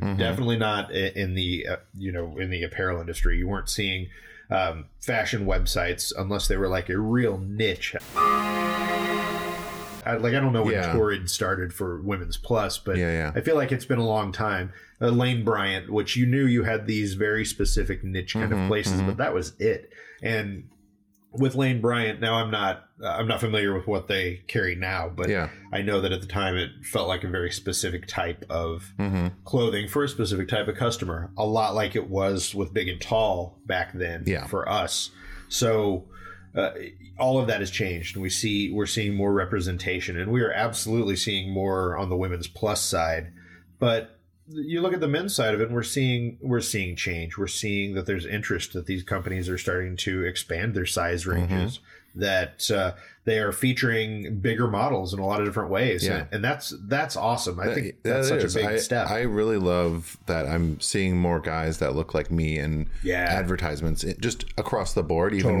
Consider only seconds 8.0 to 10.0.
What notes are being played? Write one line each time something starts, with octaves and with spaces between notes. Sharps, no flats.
F3 G#3 F4 D6 D#6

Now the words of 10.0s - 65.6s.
I, like I don't know when Yeah. Torrid started for Women's Plus, but Yeah, yeah. I feel like it's been a long time. Uh, Lane Bryant, which you knew you had these very specific niche kind Mhm, of places, mhm. but that was it. And with Lane Bryant, now I'm not uh, I'm not familiar with what they carry now, but Yeah. I know that at the time it felt like a very specific type of hmm clothing for a specific type of customer, a lot like it was with Big and Tall back then Yeah. for us. So uh, all of that has changed, and we see we're seeing more representation, and we are absolutely seeing more on the women's plus side. But you look at the men's side of it, and we're seeing we're seeing change. We're seeing that there's interest that these companies are starting to expand their size ranges. That uh, they are featuring bigger models in a lot of different ways, Yeah. and, and that's that's awesome. I think That that's such is. a big I, step. I really love that I'm seeing more guys that look like me in Yeah. advertisements, just across the board, even Totally.